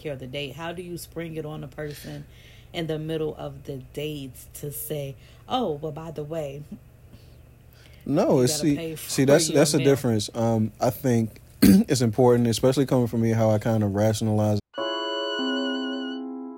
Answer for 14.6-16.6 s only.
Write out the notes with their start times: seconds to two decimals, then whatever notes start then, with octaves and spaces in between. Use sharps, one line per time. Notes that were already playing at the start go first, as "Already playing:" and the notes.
14.78 E4 F4 G#4 C#5 F#6
15.39 C4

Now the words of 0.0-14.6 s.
care of the date how do you spring it on a person in the middle of the dates to say oh well by the way no it's see pay see that's that's meal. difference um i think it's important especially coming from me how i kind of rationalize